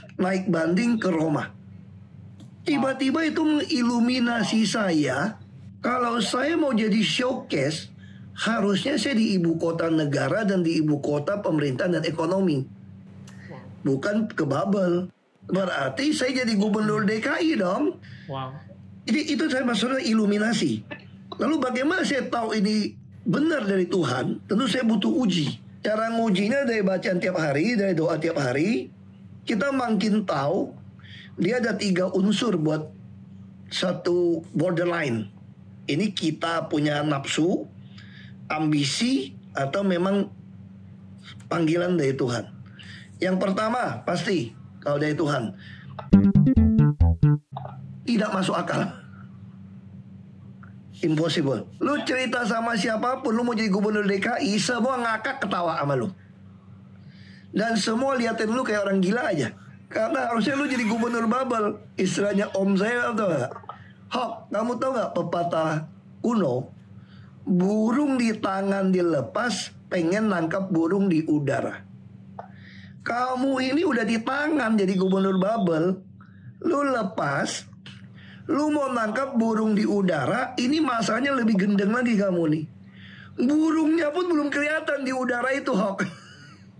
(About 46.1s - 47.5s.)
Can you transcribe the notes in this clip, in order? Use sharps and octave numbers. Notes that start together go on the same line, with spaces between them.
G2 G3
G3
D3 G3
C4
E2 A3
D3
E2
D3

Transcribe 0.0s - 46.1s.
naik banding ke Roma. Tiba-tiba itu mengiluminasi saya kalau saya mau jadi showcase harusnya saya di ibu kota negara dan di ibu kota pemerintahan dan ekonomi bukan ke Babel. Berarti saya jadi gubernur DKI dong. Wow. Jadi itu saya maksudnya iluminasi. Lalu bagaimana saya tahu ini benar dari Tuhan? Tentu saya butuh uji. Cara ngujinya dari bacaan tiap hari, dari doa tiap hari. Kita makin tahu dia ada tiga unsur buat satu borderline. Ini kita punya nafsu, ambisi, atau memang panggilan dari Tuhan. Yang pertama pasti kalau dari Tuhan